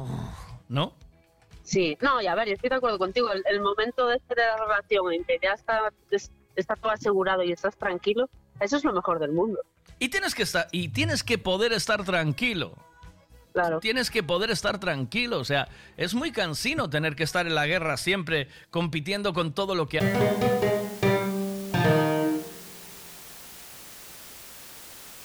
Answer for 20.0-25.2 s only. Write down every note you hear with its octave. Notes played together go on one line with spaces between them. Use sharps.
G3
B3
G#3
B3
G#3
G3
F3
D#3